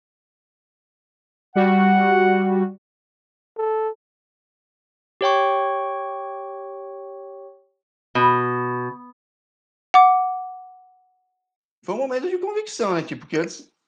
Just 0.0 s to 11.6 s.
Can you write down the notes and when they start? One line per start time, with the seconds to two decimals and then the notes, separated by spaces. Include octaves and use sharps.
1.56 G3 F#4 F#5
3.58 A4
5.21 G4 C#5 G5 C#6
8.15 B2
9.94 F#5 D6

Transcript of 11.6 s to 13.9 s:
Foi um momento de convicção, né? Tipo, porque antes